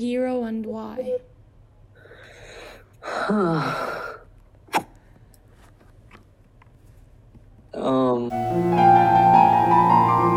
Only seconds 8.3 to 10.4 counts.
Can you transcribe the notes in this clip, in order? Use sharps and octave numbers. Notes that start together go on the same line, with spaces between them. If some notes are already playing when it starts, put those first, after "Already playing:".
Already playing: A#2 E5 F#5
F3
G#5
A#2 F5 G5
G5 A5
F3
G5 A5
A#2 G#5 A#5
G#5 A#5
F3
A5 B5
A#2 A#5 C6
C6 D6
F3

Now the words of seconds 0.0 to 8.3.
hero and why? Um,